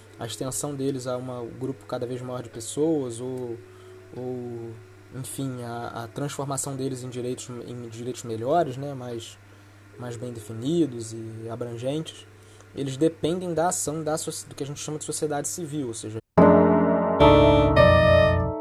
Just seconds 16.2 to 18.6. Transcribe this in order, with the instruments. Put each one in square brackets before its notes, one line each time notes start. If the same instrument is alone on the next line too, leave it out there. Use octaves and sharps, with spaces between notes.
[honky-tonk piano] F#2 [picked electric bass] F3 A3 [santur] G#3 D4
[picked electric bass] G#1 C#2 [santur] A3 D#4 E5 [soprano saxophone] D4
[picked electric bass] F#1 B1 F2 [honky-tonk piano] D5 [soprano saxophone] D#5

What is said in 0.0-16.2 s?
a extensão deles a uma, um grupo cada vez maior de pessoas ou, ou enfim, a, a transformação deles em direitos, em direitos melhores, né, mais mais bem definidos e abrangentes, eles dependem da ação da, do que a gente chama de sociedade civil, ou seja,